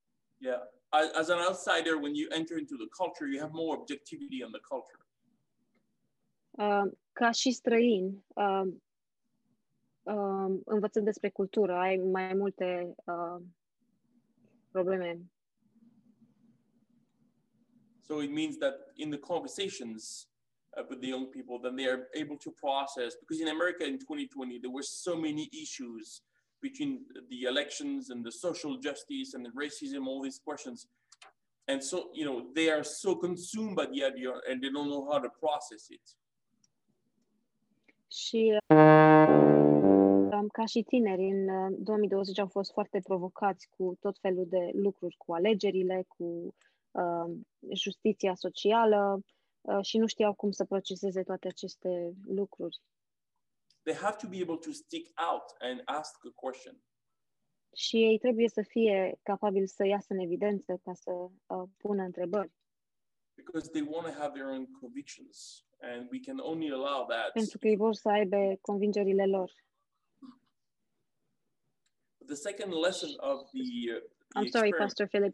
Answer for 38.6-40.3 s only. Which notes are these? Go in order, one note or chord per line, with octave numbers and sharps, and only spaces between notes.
D#3
D2
G2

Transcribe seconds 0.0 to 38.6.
Yeah, as, as an outsider, when you enter into the culture, you have more objectivity on the culture. Uh, ca și străin, uh, uh, învățând despre cultură, ai mai multe probleme. So it means that in the conversations uh, with the young people, then they are able to process because in America in 2020 there were so many issues between the elections and the social justice and the racism, all these questions. And so, you know, they are so consumed by the idea and they don't know how to process it. Și